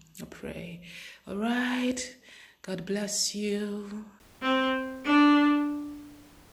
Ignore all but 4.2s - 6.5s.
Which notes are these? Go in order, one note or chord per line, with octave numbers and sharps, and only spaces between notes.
C4
D4